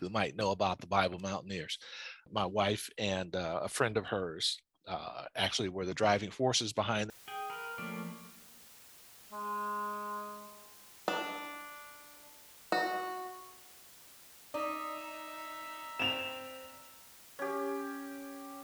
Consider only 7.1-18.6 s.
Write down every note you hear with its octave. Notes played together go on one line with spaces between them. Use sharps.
G#4 G5
A#4 B4
F3 A3 A#3 C#4 D5
G#3
D4
F#4
D#4 D5 E5 A#5
C4 E7 F7
C#4 G4